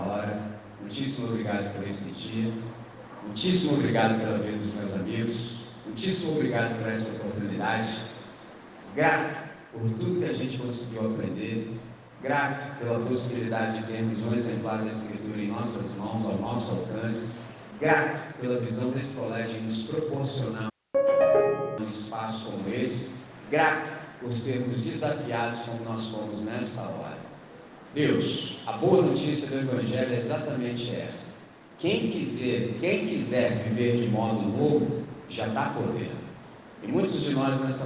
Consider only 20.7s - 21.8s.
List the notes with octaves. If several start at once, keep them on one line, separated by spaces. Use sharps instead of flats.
C#5
C#5
D#5
G#4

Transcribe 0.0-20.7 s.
hora, muitíssimo obrigado por esse dia, muitíssimo obrigado pela vida dos meus amigos, muitíssimo obrigado por essa oportunidade, grato por tudo que a gente conseguiu aprender, grato pela possibilidade de termos um exemplar da Escritura em nossas mãos, ao nosso alcance, grato pela visão desse colégio em nos proporcionar